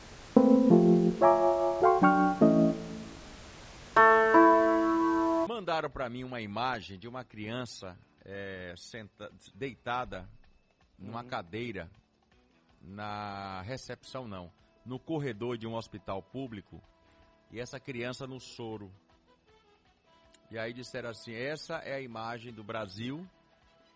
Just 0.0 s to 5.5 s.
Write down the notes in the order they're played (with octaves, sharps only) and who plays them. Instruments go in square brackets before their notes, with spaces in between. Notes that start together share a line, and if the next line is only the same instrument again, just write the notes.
[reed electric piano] A3 A#3 C4 B4
F3 A3 F4 G4
F4 C#5 E5 G#5 A#5 D6
F#4 A4 F5 G5 C6 C#6
F#3 D4 G5 C#6 F6
E3 A3 C#4 E4 D#5
[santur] A3
E4